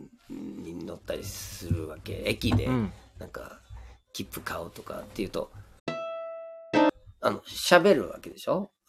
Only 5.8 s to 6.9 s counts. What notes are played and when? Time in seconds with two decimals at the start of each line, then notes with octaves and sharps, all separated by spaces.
5.88 E5
6.74 D4 D#4 C5 E5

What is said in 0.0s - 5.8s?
ったりするわけ。駅で、うん。なんか、切符買おうとかっていうと、